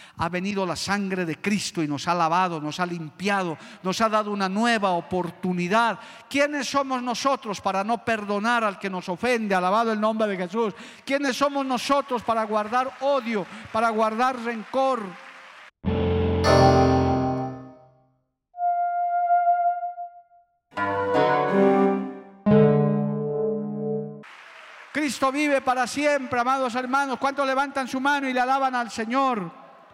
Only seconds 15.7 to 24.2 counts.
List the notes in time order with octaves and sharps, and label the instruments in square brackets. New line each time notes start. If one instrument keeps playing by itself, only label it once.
[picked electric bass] C2 F2 A3
[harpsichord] C3 D#3 D4
[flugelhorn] F5
[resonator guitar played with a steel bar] G2 [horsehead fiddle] B4
[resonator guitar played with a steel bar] D3 F#3 D#4
[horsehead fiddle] G3 C4
[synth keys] D3 G#3